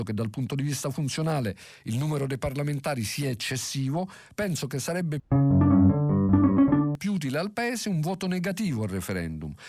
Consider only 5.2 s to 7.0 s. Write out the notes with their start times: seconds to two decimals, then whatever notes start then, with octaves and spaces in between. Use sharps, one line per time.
5.32 C#3
5.50 F#2
5.61 D4
5.70 G2 C#4
5.89 D3
6.09 G2
6.29 G2 D4
6.44 C#4
6.48 G2
6.58 C#4
6.68 D3 D4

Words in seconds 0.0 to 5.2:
che dal punto di vista funzionale il numero dei parlamentari sia eccessivo, penso che sarebbe